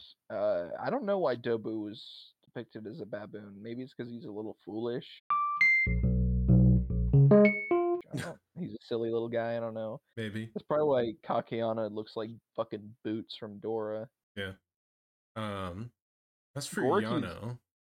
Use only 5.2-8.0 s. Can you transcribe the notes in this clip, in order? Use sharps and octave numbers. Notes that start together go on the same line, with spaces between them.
D6
C7
A#1
B1
B1
A#1
C#3
G#3
C#7
F4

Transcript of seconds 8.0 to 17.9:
I don't, he's a silly little guy. I don't know. Maybe. That's probably why Kakihana looks like fucking Boots from Dora. Yeah. Um, that's for Goriki's- Yano.